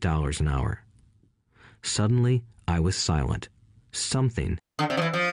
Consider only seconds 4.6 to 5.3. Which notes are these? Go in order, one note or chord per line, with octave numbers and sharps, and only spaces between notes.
D3
C3
F3
E3
F3